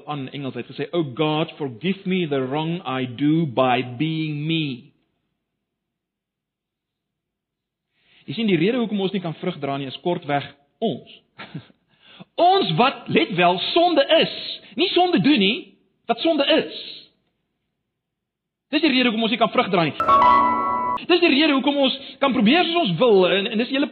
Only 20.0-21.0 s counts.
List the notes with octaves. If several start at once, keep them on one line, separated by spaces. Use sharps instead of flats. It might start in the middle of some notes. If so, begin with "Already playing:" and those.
Already playing: E6
C#6
B5